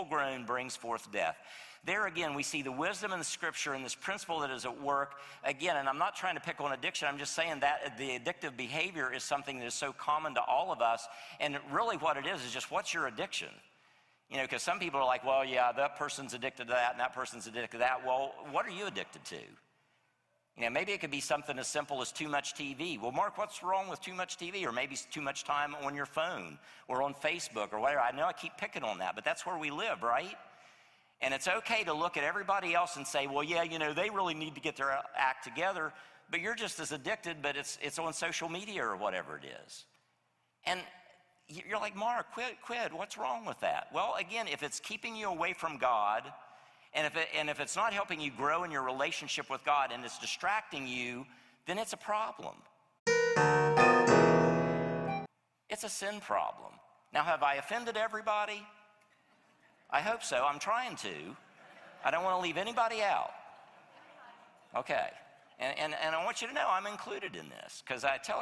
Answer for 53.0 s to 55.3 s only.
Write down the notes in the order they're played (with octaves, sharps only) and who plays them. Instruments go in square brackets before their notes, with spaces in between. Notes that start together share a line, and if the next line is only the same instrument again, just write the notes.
[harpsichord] A#4 [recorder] B4
[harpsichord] D2 A3 [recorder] A#4
[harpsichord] B2 F3 [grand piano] G5 A6 D#7
[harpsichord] C#2 E5 [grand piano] B2 E3
[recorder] G5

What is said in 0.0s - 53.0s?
grown, brings forth death. There again, we see the wisdom in the scripture and this principle that is at work. Again, and I'm not trying to pick on addiction, I'm just saying that the addictive behavior is something that is so common to all of us. And really, what it is is just what's your addiction? You know, because some people are like, well, yeah, that person's addicted to that and that person's addicted to that. Well, what are you addicted to? You know, maybe it could be something as simple as too much TV. Well, Mark, what's wrong with too much TV? Or maybe it's too much time on your phone or on Facebook or whatever. I know I keep picking on that, but that's where we live, right? And it's okay to look at everybody else and say, well, yeah, you know, they really need to get their act together, but you're just as addicted, but it's, it's on social media or whatever it is. And you're like, Mark, quit, quit. What's wrong with that? Well, again, if it's keeping you away from God, and if, it, and if it's not helping you grow in your relationship with God and it's distracting you, then it's a problem.